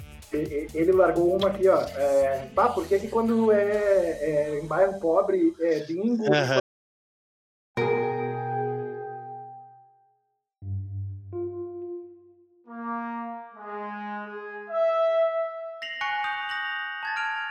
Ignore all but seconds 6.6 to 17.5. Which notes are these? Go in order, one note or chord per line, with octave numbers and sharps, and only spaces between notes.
B2 G#4 A#4 G5
G2
F4
A#3
G#3
G#4
E5
A#6 C7 F7 F#7
G#5 C#6 F#6 A#6 C#7
D#6 G6 F7
D#6 A#6 F7 F#7
A5 G#6 A6
F6 D7 F7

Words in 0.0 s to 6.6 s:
Ele largou uma aqui, ó. É, pá, por que, que quando é, é em bairro pobre é bingo, Aham.